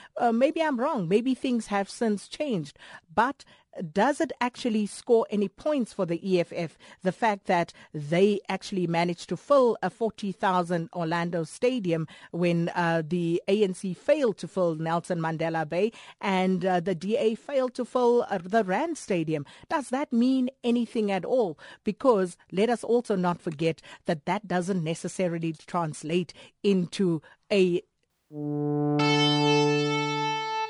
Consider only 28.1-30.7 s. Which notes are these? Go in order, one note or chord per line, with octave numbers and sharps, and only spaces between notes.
D3
A4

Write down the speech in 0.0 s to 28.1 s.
Uh, maybe I'm wrong. Maybe things have since changed. But does it actually score any points for the EFF? The fact that they actually managed to fill a 40,000 Orlando stadium when uh, the ANC failed to fill Nelson Mandela Bay and uh, the DA failed to fill uh, the Rand Stadium. Does that mean anything at all? Because let us also not forget that that doesn't necessarily translate into a